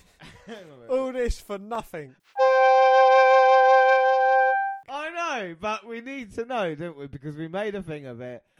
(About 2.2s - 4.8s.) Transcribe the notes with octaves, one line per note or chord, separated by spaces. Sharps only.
C5 G5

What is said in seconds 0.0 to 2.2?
all this for nothing.